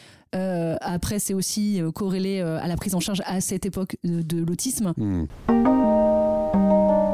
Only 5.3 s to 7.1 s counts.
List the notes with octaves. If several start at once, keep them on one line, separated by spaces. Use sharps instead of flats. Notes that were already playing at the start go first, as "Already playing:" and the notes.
A#3 G4 A#4
C4 D#4 G4
A3
G3 D#4
D#4
D4